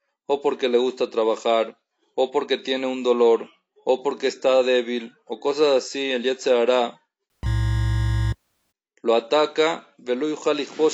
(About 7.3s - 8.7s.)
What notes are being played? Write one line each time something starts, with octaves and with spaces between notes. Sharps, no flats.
B1 A2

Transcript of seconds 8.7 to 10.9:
lo ataca,